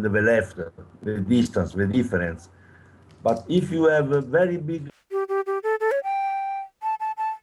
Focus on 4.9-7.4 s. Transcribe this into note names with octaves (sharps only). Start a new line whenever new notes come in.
G4
G4
G4
A4
A4
C#5
G5
A5
A5
A5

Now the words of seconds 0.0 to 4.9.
the left the distance the difference but if you have a very big